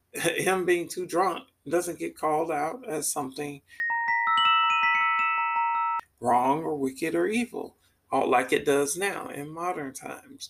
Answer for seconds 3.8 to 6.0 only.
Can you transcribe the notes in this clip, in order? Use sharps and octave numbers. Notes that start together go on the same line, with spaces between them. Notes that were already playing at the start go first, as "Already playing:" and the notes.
Already playing: A#6
A#5
A#5 B6
E6
F#7
E6 E7
A#5
D#7
A#5 B6
C#7
E6
E6 E7
A#5
A#5
E6